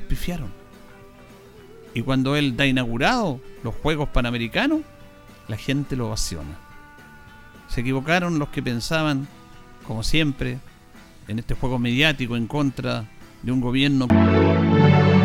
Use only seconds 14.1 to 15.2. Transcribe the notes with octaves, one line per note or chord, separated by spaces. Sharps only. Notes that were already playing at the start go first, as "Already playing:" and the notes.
Already playing: F#2 E3 A3
A4
G2 D3 F#3 A4